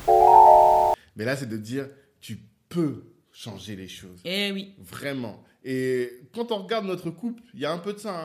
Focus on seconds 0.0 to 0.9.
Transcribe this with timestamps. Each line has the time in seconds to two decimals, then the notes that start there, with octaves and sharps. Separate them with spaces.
0.08 F#4 A4 D5 F5 G5
0.21 F#5 G#5
0.27 A#5
0.33 G5 A5
0.46 D#5 F5